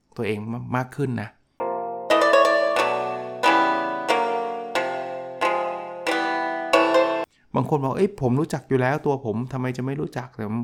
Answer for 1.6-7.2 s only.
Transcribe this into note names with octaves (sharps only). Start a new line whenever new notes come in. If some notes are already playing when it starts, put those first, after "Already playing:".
Already playing: C3 F3 A#3
E3 A3 D#5
D5
C#5
D5
B2 F#3 A3
C#3 E3 G3 B3
D3 F#3 A#3
C3 F3
C3 F3 G#3
E3 G3 B3
C3 E3 A3 C#5
C5